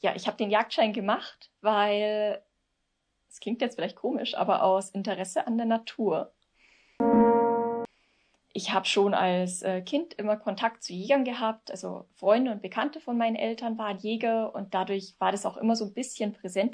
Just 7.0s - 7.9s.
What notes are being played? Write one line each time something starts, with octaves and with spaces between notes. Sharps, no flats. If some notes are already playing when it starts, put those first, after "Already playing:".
Already playing: A#3 C#4
A#3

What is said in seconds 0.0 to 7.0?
Ja, ich habe den Jagdschein gemacht, weil es klingt jetzt vielleicht komisch, aber aus Interesse an der Natur.